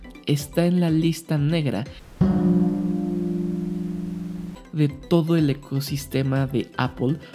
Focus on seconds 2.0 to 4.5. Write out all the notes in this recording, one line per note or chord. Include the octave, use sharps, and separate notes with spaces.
F3 G3 D4